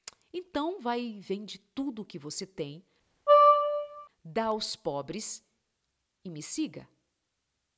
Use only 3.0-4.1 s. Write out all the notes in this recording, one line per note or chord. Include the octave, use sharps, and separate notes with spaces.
D5